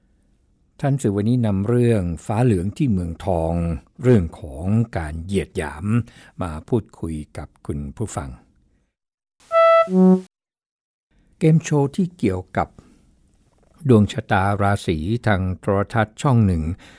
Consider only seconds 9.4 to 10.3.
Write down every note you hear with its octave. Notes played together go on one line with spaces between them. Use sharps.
E5
F#3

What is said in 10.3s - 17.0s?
เกมโชว์ที่เกี่ยวกับดวงชะตาราศีทางโทรทัศน์ช่องหนึ่ง